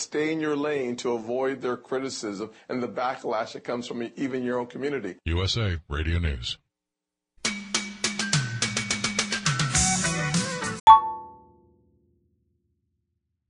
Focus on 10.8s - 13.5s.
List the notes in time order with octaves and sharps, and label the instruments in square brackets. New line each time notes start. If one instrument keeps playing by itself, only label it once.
[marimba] A5 C#6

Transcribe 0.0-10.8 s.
stay in your lane to avoid their criticism and the backlash that comes from even your own community. USA Radio News.